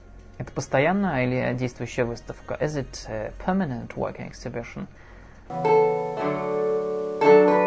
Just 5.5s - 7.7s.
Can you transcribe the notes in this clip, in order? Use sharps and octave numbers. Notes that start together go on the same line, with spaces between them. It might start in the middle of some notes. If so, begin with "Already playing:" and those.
Already playing: C#3 E3 B3
A4
D3 F#3 A3
F#3 A3 D4 A4
B4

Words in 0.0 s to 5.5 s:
Это постоянная или действующая выставка? Is it a permanent working exhibition?